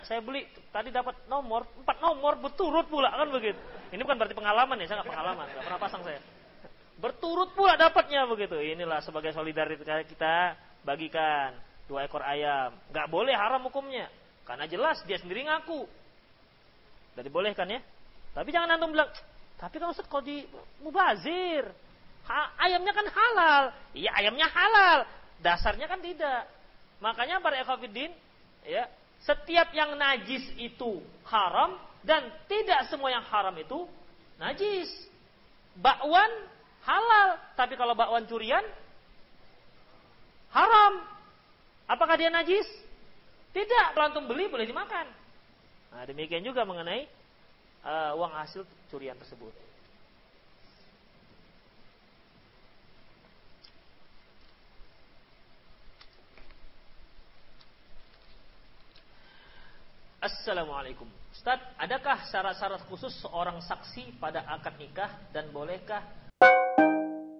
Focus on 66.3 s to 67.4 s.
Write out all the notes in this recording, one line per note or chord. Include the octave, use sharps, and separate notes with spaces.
C5 F#5
D#4 G5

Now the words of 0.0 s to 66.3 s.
Saya beli tadi dapat nomor empat nomor berturut pula kan begitu. Ini bukan berarti pengalaman ya, saya nggak pengalaman, nggak pernah pasang saya. Berturut pula dapatnya begitu. Inilah sebagai solidaritas kita bagikan dua ekor ayam. Nggak boleh haram hukumnya, karena jelas dia sendiri ngaku. Tidak dibolehkan ya. Tapi jangan antum bilang, tapi kan Ustaz kalau di mubazir, ha, ayamnya kan halal. Iya ayamnya halal, dasarnya kan tidak. Makanya para ekafidin ya setiap yang najis itu haram dan tidak semua yang haram itu najis. Bakwan halal, tapi kalau bakwan curian haram. Apakah dia najis? Tidak, kalau beli boleh dimakan. Nah, demikian juga mengenai uh, uang hasil curian tersebut. Assalamualaikum. Ustaz, adakah syarat-syarat khusus seorang saksi pada akad nikah dan bolehkah